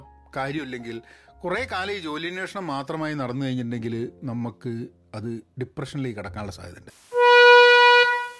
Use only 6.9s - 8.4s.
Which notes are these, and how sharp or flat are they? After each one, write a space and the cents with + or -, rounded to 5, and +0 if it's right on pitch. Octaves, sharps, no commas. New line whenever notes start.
B4 -30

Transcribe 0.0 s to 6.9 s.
കാര്യമില്ലെങ്കിൽ കുറേ കാലം ഈ ജോലിയന്വേഷണം മാത്രമായി നടന്നു കഴിഞ്ഞിട്ടുണ്ടെങ്കിൽ നമുക്ക് അത് ഡിപ്രഷനിലേക്ക് കടക്കാനുള്ള സാധ്യതയുണ്ട്.